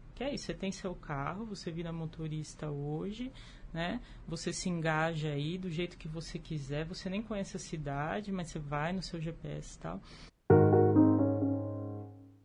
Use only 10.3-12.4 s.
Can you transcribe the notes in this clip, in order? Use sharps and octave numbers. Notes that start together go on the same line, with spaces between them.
G#2 D#3 F#4 A#4
F#4 A#4
C4 D#4
C#4
C#4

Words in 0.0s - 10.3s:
Que é isso, você tem seu carro, você vira motorista hoje, né? Você se engaja aí do jeito que você quiser, você nem conhece a cidade, mas você vai no seu GPS e tal.